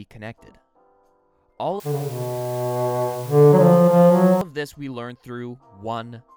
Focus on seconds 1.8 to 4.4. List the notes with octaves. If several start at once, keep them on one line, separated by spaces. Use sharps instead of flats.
D3
C#3
B2
D3
F#3
F3
F3
F#3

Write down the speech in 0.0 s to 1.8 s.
connected. All